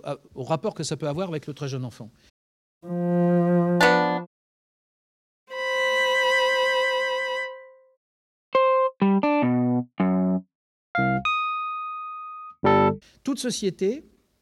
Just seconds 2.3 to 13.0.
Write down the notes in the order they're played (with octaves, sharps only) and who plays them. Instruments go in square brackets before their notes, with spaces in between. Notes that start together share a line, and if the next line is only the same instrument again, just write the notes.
[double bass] F3
[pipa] B3 D4
[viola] C5 B5
[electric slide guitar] C5
G3
D4
B2
F#2
[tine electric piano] C2 F5
D#6
G1 G3 A4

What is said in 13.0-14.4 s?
Toute société